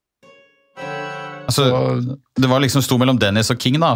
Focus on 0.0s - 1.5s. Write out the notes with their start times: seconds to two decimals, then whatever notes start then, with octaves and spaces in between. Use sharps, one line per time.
0.23 C#5
0.77 D3 F3 G3 C#5 F#5 G5 B5 E6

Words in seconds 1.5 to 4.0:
Altså, og, det var liksom sto mellom Dennis og King, da.